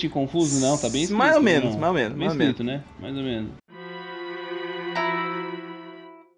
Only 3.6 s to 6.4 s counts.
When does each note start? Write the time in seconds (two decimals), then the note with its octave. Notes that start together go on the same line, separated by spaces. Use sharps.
3.73 F3 F#4 B5
4.95 E4 A#5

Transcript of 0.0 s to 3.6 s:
e confuso? Não, tá bem escrito. Mais ou menos, não. mais ou menos, Bem mais ou escrito, né? Mais ou menos.